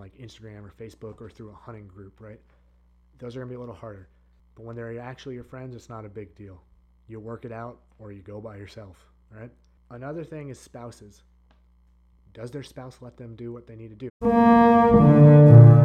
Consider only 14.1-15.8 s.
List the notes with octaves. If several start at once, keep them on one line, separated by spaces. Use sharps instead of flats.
A#3
D3
A#2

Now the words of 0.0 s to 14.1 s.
like Instagram or Facebook or through a hunting group, right? Those are gonna be a little harder. But when they're actually your friends, it's not a big deal. You work it out or you go by yourself, right? Another thing is spouses. Does their spouse let them do what they need to do?